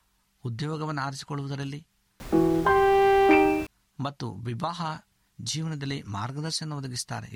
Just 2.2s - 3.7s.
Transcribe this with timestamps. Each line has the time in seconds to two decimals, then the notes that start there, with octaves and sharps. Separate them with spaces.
2.32 E3 F#4
2.66 G4 C6 G6
3.29 D#4 D7 E7